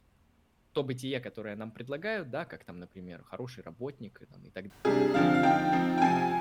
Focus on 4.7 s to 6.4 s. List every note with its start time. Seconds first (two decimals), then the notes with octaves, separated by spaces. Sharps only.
4.85 C3 G3 D4 G#4
5.14 D3 F3 C4 F5
5.35 F5
5.43 F3 C4 D#4 G5
5.72 F3 C4 D#4
5.98 G5
6.02 C3 F3 C4 G#5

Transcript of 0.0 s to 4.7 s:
то бытие, которое нам предлагают, да, как там, например, хороший работник и, там, и так